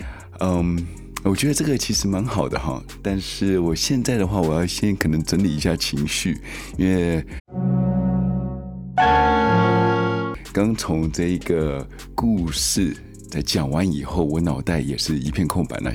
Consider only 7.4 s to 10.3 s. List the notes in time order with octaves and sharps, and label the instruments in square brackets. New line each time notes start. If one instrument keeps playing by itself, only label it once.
[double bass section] C2 F#3
[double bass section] D2 [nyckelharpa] C#4 A#4 [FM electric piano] F#5 A5 G#6
[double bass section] A2 F3